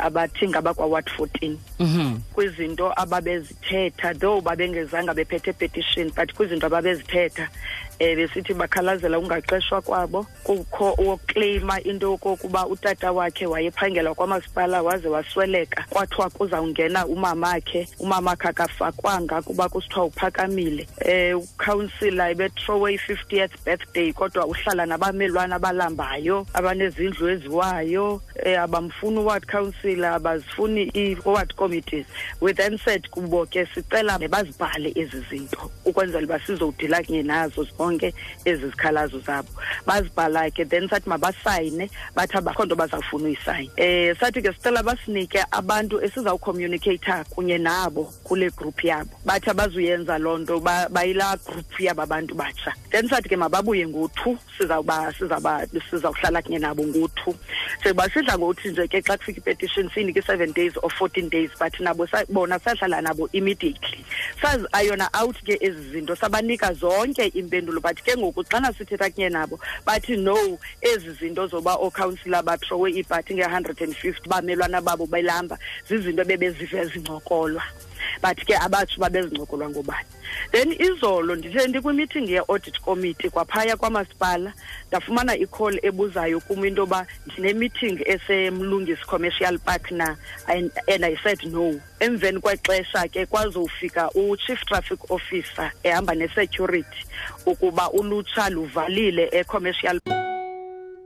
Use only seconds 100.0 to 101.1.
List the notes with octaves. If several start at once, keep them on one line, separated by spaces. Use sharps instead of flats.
F#4 F#5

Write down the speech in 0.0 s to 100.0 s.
abathi ngabakwaward 14 mhm. Kwizinto ababezithetha though babengezanga bephethe petition but kwizinto ababezithetha um besithi bakhalazela ungaqeshwa kwabo. Kukho wokleyima into yokokuba utata wakhe wayephangela kwamasipala waze wasweleka. Kwathiwa kuzawungena umamakhe umamakhe akafakwanga kuba kusithiwa uphakamile. Um ucouncillor ebetrowe i-fiftieth birthday kodwa uhlala nabamelwane abalambayo abanezindlu eziwayo. Um abamfuni uward councillor abazifuni i-ward committees. We then said kubo ke sicela bazibhale ezi zinto ukwenzela uba sizowudila kunye nazo zonke ezi zikhalazo zabo. Bazibhala ke then sathi mabasayine bathi abakho nto bazawufuna uyisayina. Um sathi ke sicela basinike abantu esizawucommunicata kunye nabo kule group yabo. Bathi abazuyenza loo nto ba- bayilaa group yaba bantu batsha. Then sathi ke mababuye ngo-two sizawuba sizawuba sizawuhlala kunye nabo ngo-two sekuba sidla ngokuthi nje ke xa kufika ipetition siyinike i-seven days or fourteen days but nabo sa- bona sahlala nabo immediately. Sazi ayona out ke ezi zinto sabanika zonke impendulo but ke ngoku xana sithetha kunye nabo bathi no ezi zinto zoba oocouncillor batrowe ibhathi nge-hundred and fifty bamelwana babo belamba zizinto bebezive zincokolwa but ke abatsho babezincokolwa ngobani. Then izolo ndithe ndikwimithingi ye-audit committee kwaphaya kwamasipala ndafumana icall ebuzayo kum into yoba ndinemithingi esemlungisi commercial park na and, and i said no. Emveni kwexesha ke kwazofika uchief traffic officer ehamba nesecurity ukuba ulutsha luvalile e-commercial